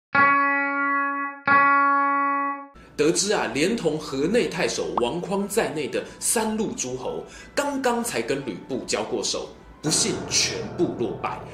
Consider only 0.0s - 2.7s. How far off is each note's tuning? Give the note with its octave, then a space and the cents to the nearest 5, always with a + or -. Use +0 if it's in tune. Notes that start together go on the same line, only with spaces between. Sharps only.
C#4 +20
C#4 +20